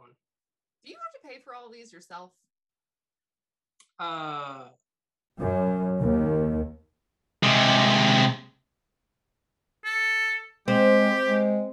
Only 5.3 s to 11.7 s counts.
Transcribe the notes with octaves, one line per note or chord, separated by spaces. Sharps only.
F#2
D#2
C3 G#3
A4
G#3 C4 G4
G#3